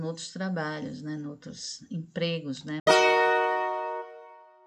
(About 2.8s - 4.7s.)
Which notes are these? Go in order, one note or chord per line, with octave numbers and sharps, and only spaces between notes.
F#4 A#4 D#5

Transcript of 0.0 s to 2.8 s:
outros trabalhos, né, em outros empregos, né,